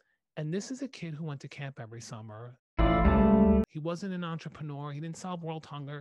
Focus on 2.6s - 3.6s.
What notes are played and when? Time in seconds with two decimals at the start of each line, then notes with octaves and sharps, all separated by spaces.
2.79 A1 E4 F4 D5
3.05 C#2 G3 A3 A5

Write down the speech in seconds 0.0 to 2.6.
And this is a kid who went to camp every summer.